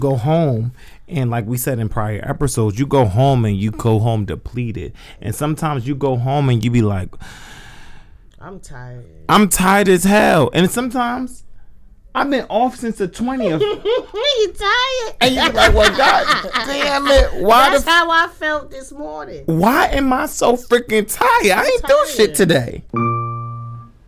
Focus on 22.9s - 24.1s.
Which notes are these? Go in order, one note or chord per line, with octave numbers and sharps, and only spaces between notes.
A#2 D6